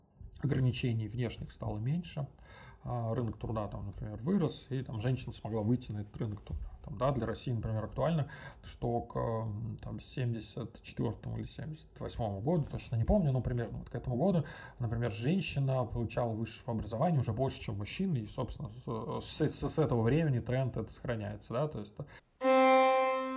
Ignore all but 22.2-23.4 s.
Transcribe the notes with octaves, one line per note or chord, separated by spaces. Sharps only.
C4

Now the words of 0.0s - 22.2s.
ограничений внешних стало меньше, а, рынок труда там, например, вырос, и там женщина смогла выйти на этот рынок труда. Там, да, для России, например, актуально, что к там, 74 или 78 году, точно не помню, но примерно вот к этому году, например, женщина получала высшее образование уже больше, чем мужчина, и, собственно, с, с, с этого времени тренд это сохраняется, да, то есть